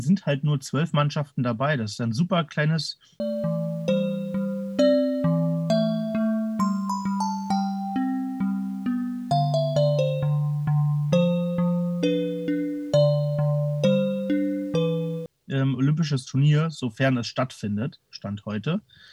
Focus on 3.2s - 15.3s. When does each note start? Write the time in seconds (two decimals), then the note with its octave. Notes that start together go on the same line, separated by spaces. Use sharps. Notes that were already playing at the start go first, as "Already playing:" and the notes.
Already playing: A3 D5
3.44 E3
3.88 G3 C5
4.34 G3
4.79 C4 D5
5.24 E3
5.70 A3 E5
6.15 A3
6.59 G3 C6
6.89 B5
7.05 G3
7.20 A5
7.50 G3 G5
7.96 C4
8.40 G3
8.86 B3
9.31 D3 F5
9.54 E5
9.76 D3 D5
9.99 C5
10.22 D3
10.67 D3
11.12 F3 C5
11.58 F3
12.03 D4 B4
12.48 D4
12.94 D3 D5
13.39 D3
13.84 G3 C5
14.30 D4
14.74 E3 B4